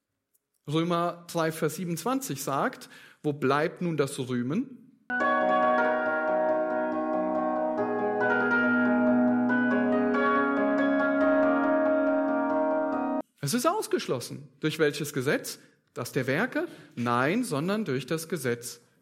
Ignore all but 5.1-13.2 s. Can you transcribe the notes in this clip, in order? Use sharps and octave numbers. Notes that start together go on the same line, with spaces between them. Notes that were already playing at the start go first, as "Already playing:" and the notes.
Already playing: F#3 B3 F#5
D#3 C#5
F#3
C#5
D#3
A#4
B3
D#3
F#3
D#3
B3
D#3
F#3
D#3
B3
B2 G#4
G#3
B2 B4
A#4
B3 G#4
A#4
B2
G#3
B2
B3
C#3 B4
G#3 C#5
C#3 D#5
C#4 C#5
C#3
G#3
C#3 C#5
C#4
D#3 D#5
A#3
D#3
C#4
D#3
A#3
D#3
C#4
B3 D#5